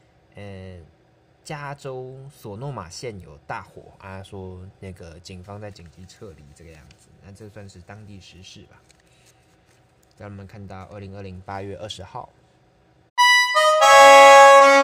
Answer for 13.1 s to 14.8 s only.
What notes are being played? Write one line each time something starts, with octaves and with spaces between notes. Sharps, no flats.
B5
D#5
C#5 E5 G#5
C#4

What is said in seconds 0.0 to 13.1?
呃，加州索诺马县有大火啊，说那个警方在紧急撤离这个样子，那这算是当地时事吧。让我们看到二零二零八月二十号，